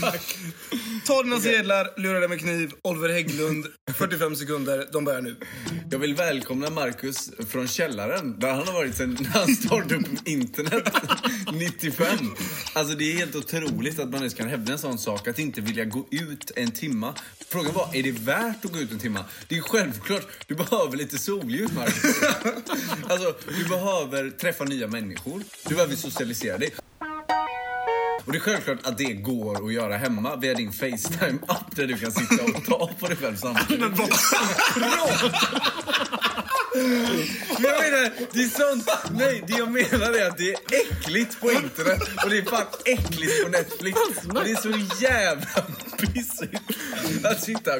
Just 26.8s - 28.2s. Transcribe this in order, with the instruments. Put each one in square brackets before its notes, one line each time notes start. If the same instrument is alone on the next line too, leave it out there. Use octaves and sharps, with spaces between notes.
[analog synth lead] D#4
[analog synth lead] D#4 [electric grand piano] F#5 [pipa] A#5
[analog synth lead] B4
[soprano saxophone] A#4 [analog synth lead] C#5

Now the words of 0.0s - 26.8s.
Tack. Ta dina sedlar, lura dig med kniv. Oliver Hägglund, 45 sekunder. De börjar nu. Jag vill välkomna Marcus från källaren, där han har varit sedan han startade upp internet 95. Alltså det är helt otroligt att man ens kan hävda en sån sak, att inte vilja gå ut en timma. Frågan var, är det värt att gå ut en timma? Det är självklart, du behöver lite solljus Marcus. Alltså, du behöver träffa nya människor, du behöver socialisera dig.